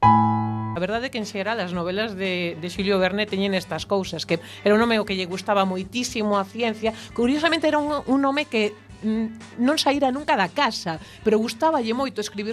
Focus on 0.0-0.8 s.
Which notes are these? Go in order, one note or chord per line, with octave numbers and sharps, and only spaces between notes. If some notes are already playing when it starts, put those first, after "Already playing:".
A2 G#5 B5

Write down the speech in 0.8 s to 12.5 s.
A verdade é que en xeral as novelas de, de Xulio Verne teñen estas cousas, que era un home o que lle gustaba moitísimo a ciencia. Curiosamente era un, un home que non saíra nunca da casa, pero gustáballe moito escribir